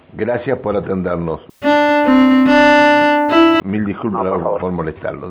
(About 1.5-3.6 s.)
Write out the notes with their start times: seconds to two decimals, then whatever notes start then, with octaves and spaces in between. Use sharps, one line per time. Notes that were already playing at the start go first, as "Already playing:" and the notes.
1.64 D4
2.05 C4
2.47 D4
3.30 E4